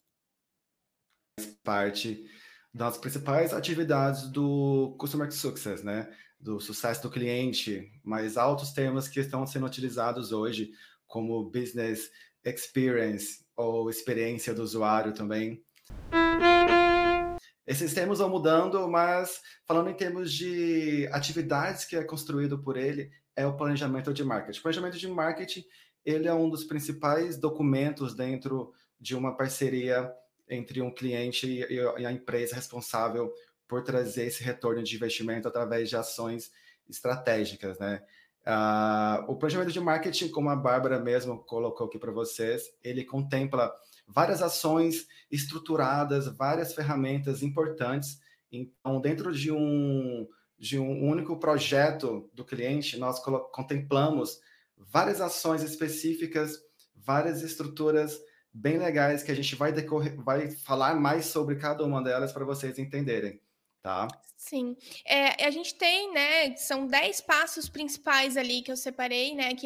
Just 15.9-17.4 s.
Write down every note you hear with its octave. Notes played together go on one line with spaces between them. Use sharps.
E4
F4
F4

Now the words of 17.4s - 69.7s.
Esses termos vão mudando, mas falando em termos de atividades que é construído por ele, é o planejamento de marketing. O planejamento de marketing ele é um dos principais documentos dentro de uma parceria entre um cliente e a empresa responsável por trazer esse retorno de investimento através de ações estratégicas, né? Uh, o planejamento de marketing, como a Bárbara mesmo colocou aqui para vocês, ele contempla várias ações estruturadas, várias ferramentas importantes. Então, dentro de um de um único projeto do cliente, nós contemplamos várias ações específicas, várias estruturas bem legais que a gente vai, decorrer, vai falar mais sobre cada uma delas para vocês entenderem tá? Sim. É, a gente tem, né, são 10 passos principais ali que eu separei, né, que